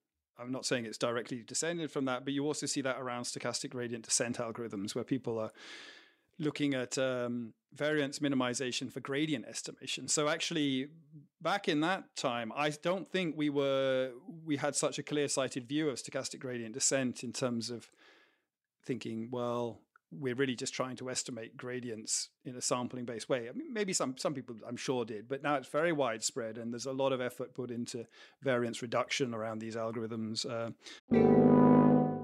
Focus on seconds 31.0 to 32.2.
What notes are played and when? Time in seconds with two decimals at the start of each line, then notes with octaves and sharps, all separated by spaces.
31.12 G#1 A#3 B3 G4 A4